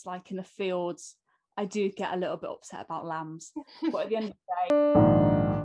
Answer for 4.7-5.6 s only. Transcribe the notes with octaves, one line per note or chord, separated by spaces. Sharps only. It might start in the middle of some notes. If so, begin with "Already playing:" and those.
Already playing: D4
A#1 G#2 D#3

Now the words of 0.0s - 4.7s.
like in the fields I do get a little bit upset about lambs. But at the end of the